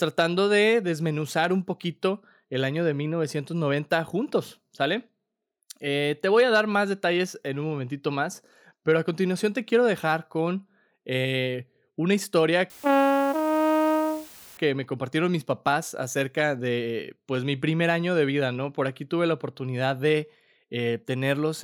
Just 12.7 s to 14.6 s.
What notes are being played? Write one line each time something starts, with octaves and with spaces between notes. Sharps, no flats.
C#4
D#4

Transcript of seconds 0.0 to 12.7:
tratando de desmenuzar un poquito el año de 1990 juntos, ¿sale? Eh, te voy a dar más detalles en un momentito más, pero a continuación te quiero dejar con eh, una historia